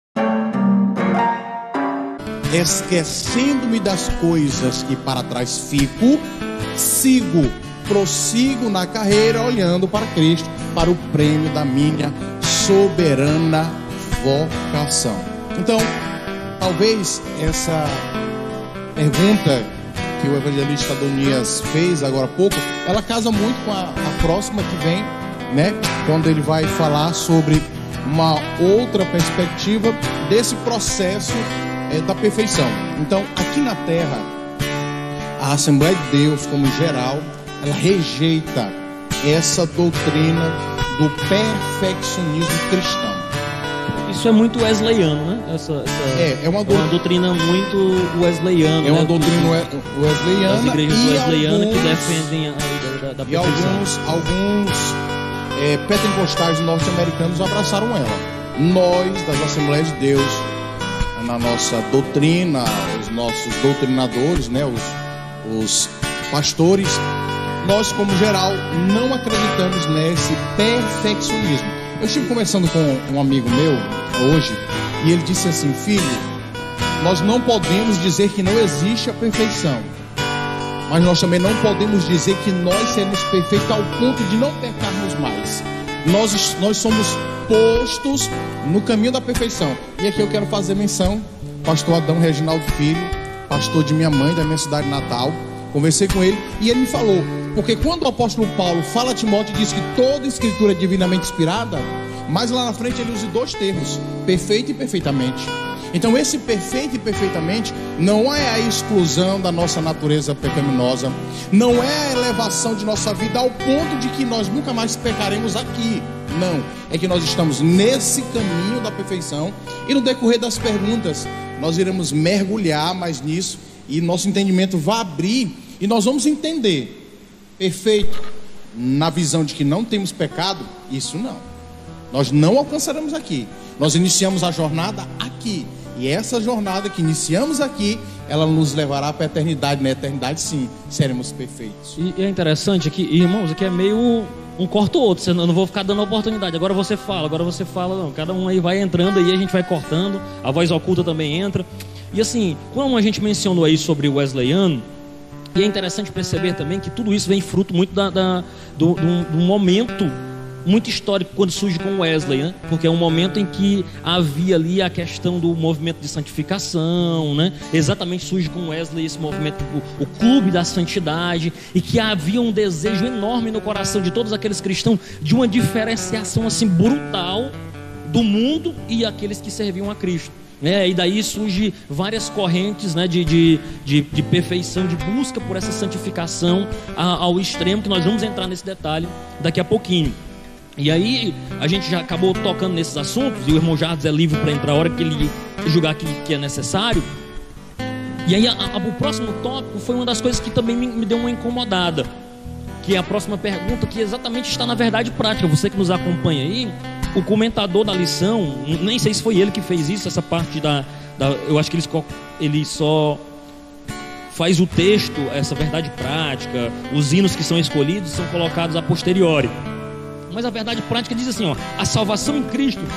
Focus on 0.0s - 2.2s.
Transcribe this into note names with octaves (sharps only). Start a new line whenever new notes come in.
A3 C#5 D5 G5
C3 G3 A#3
F#2 F3 G3 A#3 A#4 C#5
F5 G5 A#5
C#4 G4 D5 F5 B5